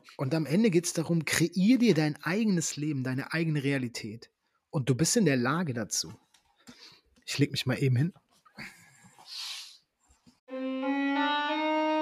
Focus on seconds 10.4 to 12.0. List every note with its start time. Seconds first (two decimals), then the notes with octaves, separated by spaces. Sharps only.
10.50 C4
10.83 C#4
11.16 D4
11.49 D#4